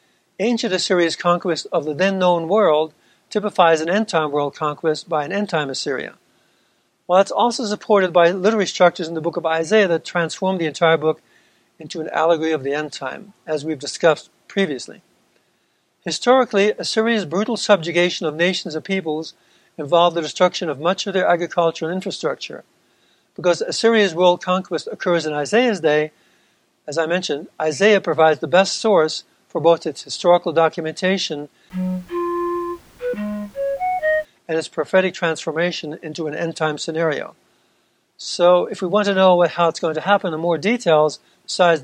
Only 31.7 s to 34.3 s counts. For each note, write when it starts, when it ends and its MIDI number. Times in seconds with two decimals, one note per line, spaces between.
31.71 31.95 54
32.09 32.72 65
33.00 33.14 71
33.15 33.43 56
33.55 33.77 73
33.78 33.97 78
34.00 34.18 75